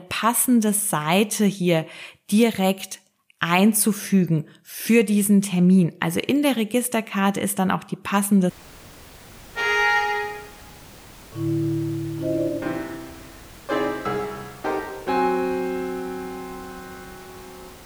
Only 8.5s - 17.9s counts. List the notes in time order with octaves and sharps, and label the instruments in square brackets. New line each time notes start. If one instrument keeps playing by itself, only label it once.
[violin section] G#4 [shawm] A#4
[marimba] A2 D3 E4
C#4 E4 F4 C5 D#5
D4 C5 D5
[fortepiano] C3 E3
C4 D#4 E4 G#4 C5 D5
C2 G#4 E6
D#4 G4 A4 A#4 C5
[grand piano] F#3 C4 G#5